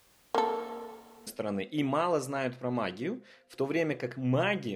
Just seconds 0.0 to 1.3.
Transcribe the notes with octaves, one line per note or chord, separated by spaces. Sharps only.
A#3 A4